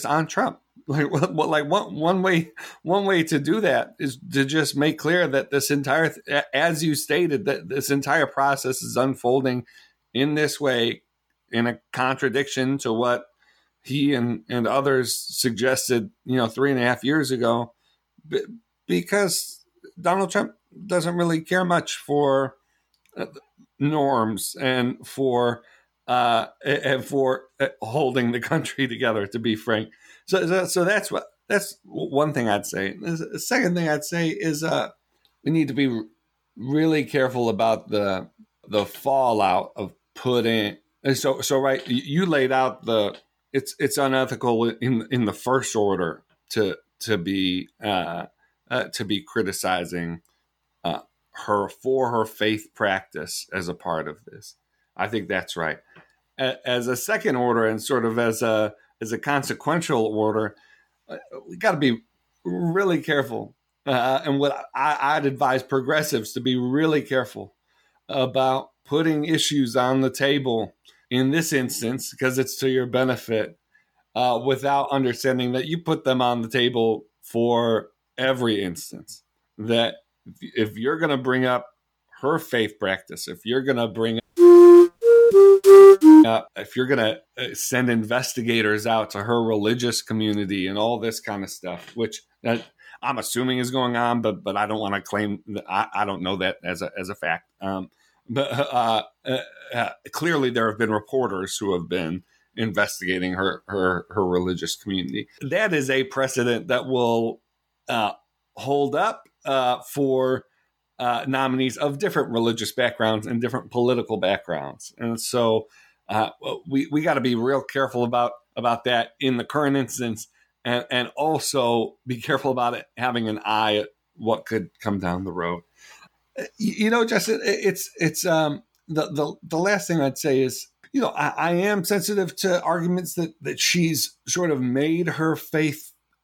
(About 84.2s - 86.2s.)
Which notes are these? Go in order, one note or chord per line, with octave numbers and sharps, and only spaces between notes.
F4
A#4
G4
G4
D#4